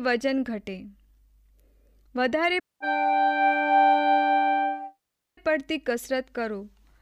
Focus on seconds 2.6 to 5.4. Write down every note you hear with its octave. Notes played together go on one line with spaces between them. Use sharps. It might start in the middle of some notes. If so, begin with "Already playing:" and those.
D4 G5